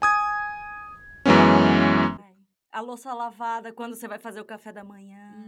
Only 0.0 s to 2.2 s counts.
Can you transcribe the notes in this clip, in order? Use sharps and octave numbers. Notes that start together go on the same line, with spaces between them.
G#5 D#6 G#6
F#2 E3 G#3 B3 C#4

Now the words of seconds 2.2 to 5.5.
Eu falo, a louça lavada quando você vai fazer o café da manhã.